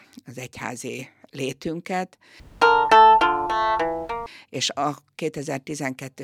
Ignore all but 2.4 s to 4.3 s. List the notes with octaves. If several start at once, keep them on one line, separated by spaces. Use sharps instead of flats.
D3 A#4
A3 A4
D3 F4
A3
E3
A#3